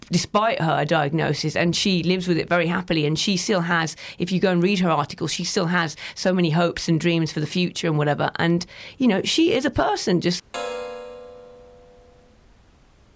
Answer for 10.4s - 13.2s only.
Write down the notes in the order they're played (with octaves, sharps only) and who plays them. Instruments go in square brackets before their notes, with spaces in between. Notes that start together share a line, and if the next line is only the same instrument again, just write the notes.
[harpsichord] A#3 C4 D4 B4 F5 G#5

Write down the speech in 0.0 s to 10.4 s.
despite her diagnosis, and she lives with it very happily. And she still has, if you go and read her article, she still has so many hopes and dreams for the future and whatever. And you know, she is a person just